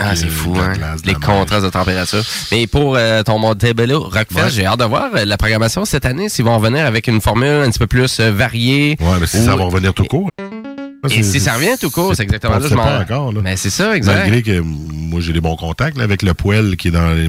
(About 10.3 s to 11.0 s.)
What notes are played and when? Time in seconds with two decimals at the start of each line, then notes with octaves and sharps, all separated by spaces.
10.38 G3
10.52 A3
10.64 C#4
10.78 C#4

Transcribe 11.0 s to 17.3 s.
hein, Et si ça revient tout court, c'est exactement là. je pas encore, là. Mais c'est ça, exact. Malgré que moi j'ai des bons contacts là, avec le poêle qui est dans les